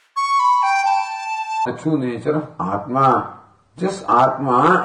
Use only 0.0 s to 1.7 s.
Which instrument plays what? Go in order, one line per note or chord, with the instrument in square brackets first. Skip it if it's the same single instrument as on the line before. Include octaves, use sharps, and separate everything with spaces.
[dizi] C#6
B5
G5
A5